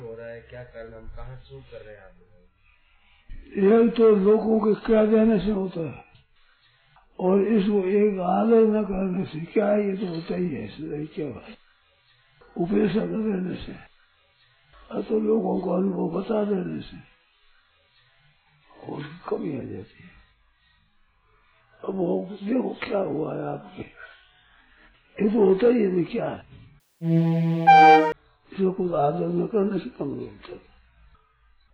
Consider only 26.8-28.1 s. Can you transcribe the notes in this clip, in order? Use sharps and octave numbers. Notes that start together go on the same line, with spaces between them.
E3
D#4 A#4 G5